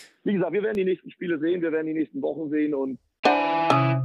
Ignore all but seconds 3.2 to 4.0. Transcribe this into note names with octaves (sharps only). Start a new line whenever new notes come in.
D4 E4 C5 F#5 G#5
C3 C#4 D#6